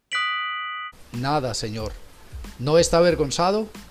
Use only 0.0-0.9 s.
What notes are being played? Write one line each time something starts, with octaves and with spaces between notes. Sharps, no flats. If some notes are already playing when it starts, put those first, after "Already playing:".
D#6 F#6 B6 D7 F#7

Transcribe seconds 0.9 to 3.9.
Nada, señor. ¿No está avergonzado?